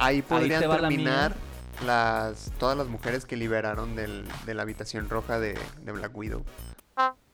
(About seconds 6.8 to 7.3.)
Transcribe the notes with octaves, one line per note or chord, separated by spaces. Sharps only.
C4